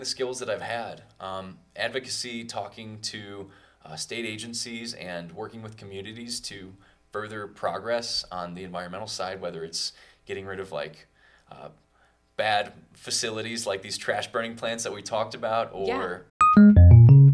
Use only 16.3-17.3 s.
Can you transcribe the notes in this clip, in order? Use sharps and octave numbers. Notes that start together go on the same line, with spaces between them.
D#6
G#3
F2
A#2
C#3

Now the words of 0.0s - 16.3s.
skills that I've had. Um, advocacy, talking to uh, state agencies, and working with communities to further progress on the environmental side, whether it's getting rid of like uh, bad facilities like these trash burning plants that we talked about, or Yeah.